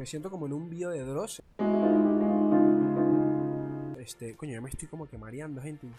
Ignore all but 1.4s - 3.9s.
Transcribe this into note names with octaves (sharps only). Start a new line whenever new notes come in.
G#3 E4 F#4
E4
D#4 F4
G#3
F4 G4
G#3
D#4 F4
C#3 D#4 F4
C#3
D#4 F4
C#3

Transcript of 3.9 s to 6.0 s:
Este, coño, ya me estoy como que mareando, gente.